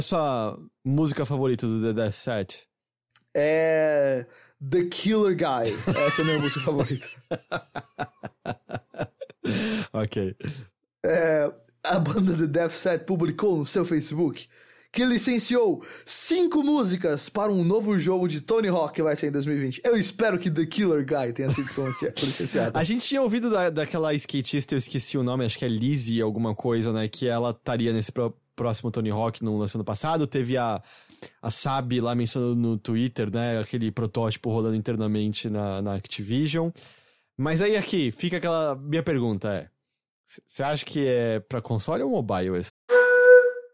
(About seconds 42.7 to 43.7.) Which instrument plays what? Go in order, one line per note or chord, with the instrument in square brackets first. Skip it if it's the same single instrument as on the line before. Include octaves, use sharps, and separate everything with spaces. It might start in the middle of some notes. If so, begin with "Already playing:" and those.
[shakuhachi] B4